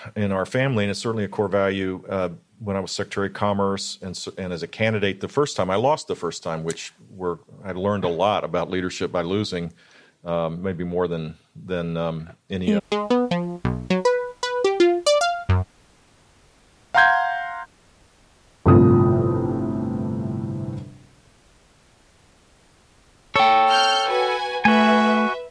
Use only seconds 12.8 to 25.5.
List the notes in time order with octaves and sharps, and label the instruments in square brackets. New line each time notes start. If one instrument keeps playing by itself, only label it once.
[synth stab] G#3
B3
F3
B1
F#3
B4
B4
G4
F4
D5
F5
F#2
[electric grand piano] F5 F#5 A#5 C6 G6 G#6
[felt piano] G1 A2 C3 F3 D#6
[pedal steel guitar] A4 [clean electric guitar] C#5 G5
[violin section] F6 G6
F#4 B4 G#5
[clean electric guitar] A3 [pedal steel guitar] F#4 G#5 [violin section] B4 E5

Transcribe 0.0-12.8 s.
in our family, and it's certainly a core value uh, when I was Secretary of Commerce and and as a candidate the first time. I lost the first time, which were I learned a lot about leadership by losing, um, maybe more than than um, any Yeah.